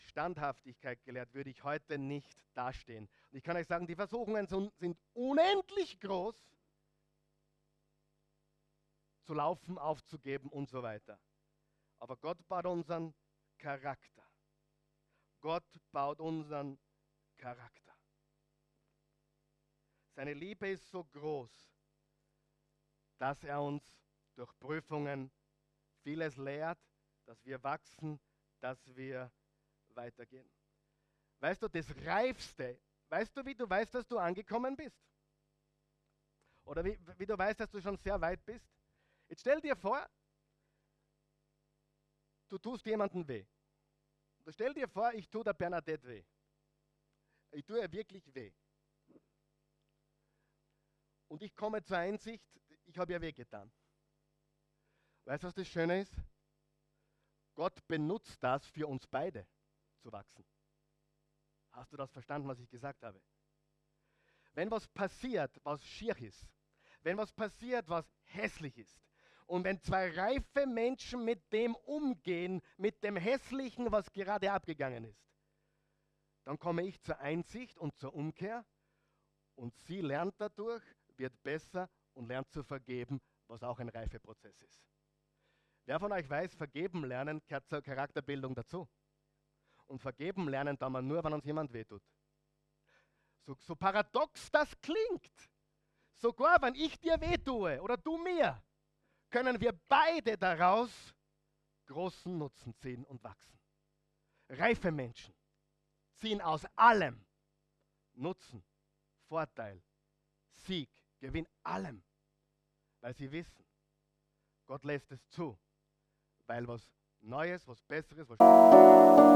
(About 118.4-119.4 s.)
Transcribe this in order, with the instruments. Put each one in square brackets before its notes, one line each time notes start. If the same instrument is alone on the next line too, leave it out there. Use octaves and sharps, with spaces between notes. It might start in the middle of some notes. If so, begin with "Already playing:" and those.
Already playing: [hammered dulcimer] F#3 A#3 E4
F#3 D4
A#3 D4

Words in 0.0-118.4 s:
Standhaftigkeit gelehrt, würde ich heute nicht dastehen. Und ich kann euch sagen, die Versuchungen sind unendlich groß, zu laufen, aufzugeben und so weiter. Aber Gott baut unseren Charakter. Gott baut unseren Charakter. Seine Liebe ist so groß, dass er uns durch Prüfungen vieles lehrt, dass wir wachsen, dass wir weitergehen. Weißt du, das Reifste, weißt du, wie du weißt, dass du angekommen bist? Oder wie, wie du weißt, dass du schon sehr weit bist? Jetzt stell dir vor, du tust jemandem weh. Stell dir vor, ich tue der Bernadette weh. Ich tue ihr wirklich weh. Und ich komme zur Einsicht, ich habe ihr wehgetan. Weißt du, was das Schöne ist? Gott benutzt das für uns beide zu wachsen. Hast du das verstanden, was ich gesagt habe? Wenn was passiert, was schier ist, wenn was passiert, was hässlich ist, und wenn zwei reife Menschen mit dem umgehen, mit dem Hässlichen, was gerade abgegangen ist, dann komme ich zur Einsicht und zur Umkehr und sie lernt dadurch, wird besser und lernt zu vergeben, was auch ein Reifeprozess ist. Wer von euch weiß, vergeben lernen gehört zur Charakterbildung dazu. Und vergeben lernen kann man nur, wenn uns jemand wehtut. So, so paradox das klingt, sogar wenn ich dir wehtue oder du mir, können wir beide daraus großen Nutzen ziehen und wachsen. Reife Menschen ziehen aus allem Nutzen, Vorteil, Sieg, Gewinn, allem, weil sie wissen, Gott lässt es zu, weil was Neues, was Besseres, was